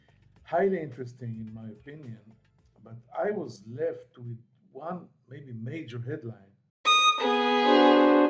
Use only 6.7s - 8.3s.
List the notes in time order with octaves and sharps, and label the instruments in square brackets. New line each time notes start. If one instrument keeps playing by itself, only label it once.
[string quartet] D#6
B3 G#4
[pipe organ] D4 F#4 C5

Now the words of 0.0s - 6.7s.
highly interesting in my opinion, but I was left with one maybe major headline